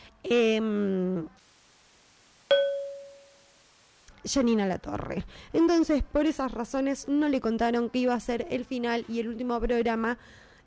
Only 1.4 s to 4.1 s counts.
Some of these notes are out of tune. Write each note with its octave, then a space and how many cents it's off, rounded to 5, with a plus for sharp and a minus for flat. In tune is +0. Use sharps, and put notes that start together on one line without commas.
C#5 +10